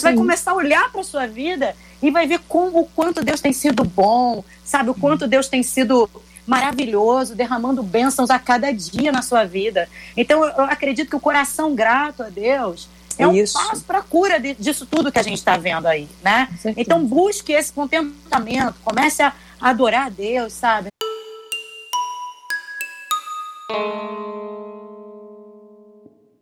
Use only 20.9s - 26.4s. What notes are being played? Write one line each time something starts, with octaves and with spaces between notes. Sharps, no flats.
A4
F7
B5
G#6
E7
D#6
G#3 A3